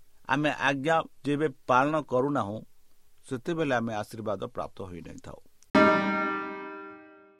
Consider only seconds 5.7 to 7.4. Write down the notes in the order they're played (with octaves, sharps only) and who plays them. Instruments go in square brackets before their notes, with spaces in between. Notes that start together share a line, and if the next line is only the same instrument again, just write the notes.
[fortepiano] G3 D#4